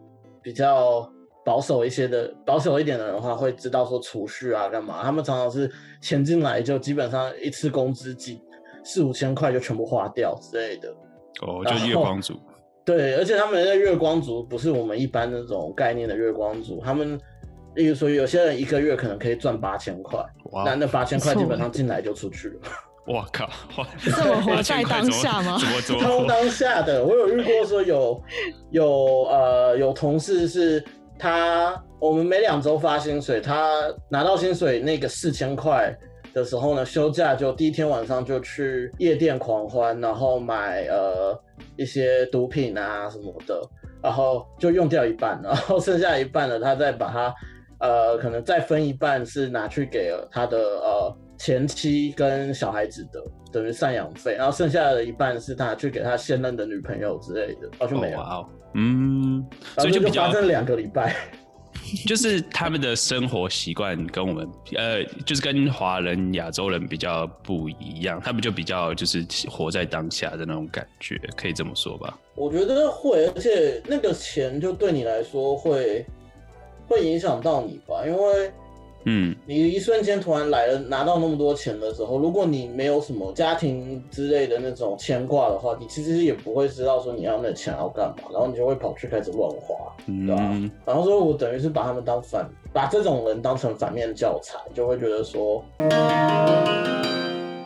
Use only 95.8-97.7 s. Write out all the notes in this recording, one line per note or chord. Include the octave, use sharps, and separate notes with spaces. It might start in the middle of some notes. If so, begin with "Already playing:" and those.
Already playing: D#3
A#3
D#3
G#3
F3
G#3
C4
F3 G5